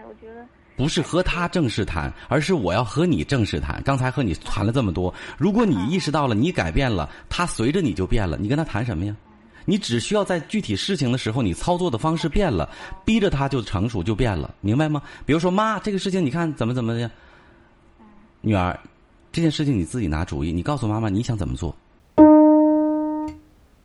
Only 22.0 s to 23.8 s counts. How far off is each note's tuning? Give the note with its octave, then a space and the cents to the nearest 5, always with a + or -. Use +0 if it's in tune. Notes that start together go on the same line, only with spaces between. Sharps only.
D#4 -30